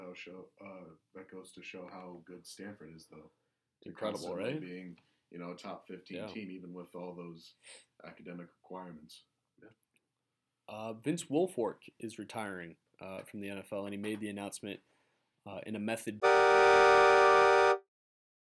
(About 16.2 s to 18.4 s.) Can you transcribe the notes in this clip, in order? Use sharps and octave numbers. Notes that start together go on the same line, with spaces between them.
G4 A#4 D5 F#5 D6 D#6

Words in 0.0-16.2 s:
how show. Uh, that goes to show how good Stanford is, though. It's incredible, right? Being you know a top fifteen Yeah. team, even with all those academic requirements. Uh, Vince Wilfork is retiring uh, from the NFL, and he made the announcement uh, in a method